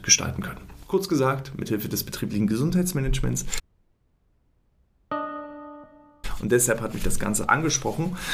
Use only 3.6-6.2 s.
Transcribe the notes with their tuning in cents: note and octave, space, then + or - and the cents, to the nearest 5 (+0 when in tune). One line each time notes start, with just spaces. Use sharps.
D4 +0 D#5 -10